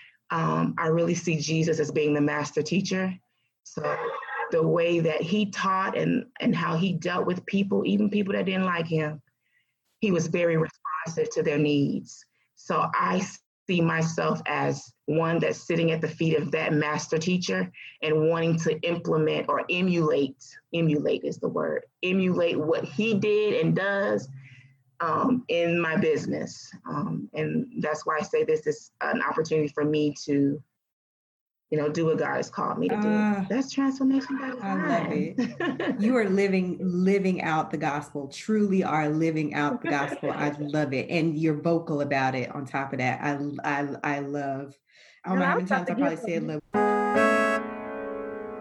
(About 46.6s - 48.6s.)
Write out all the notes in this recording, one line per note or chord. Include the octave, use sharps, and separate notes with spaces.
G#3 B3 G#4
A3 C#4 C#5 E5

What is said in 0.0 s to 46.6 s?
um, I really see Jesus as being the master teacher. So the way that he taught and, and how he dealt with people, even people that didn't like him, he was very responsive to their needs. So I see myself as one that's sitting at the feet of that master teacher and wanting to implement or emulate, emulate is the word, emulate what he did and does um, in my business. Um, and that's why I say this is an opportunity for me to you know, do what God has called me to do. Uh, That's transformation by design. I love it. you are living living out the gospel. Truly are living out the gospel. I love it, and you're vocal about it. On top of that, I I I love. I don't know how many times I probably said love.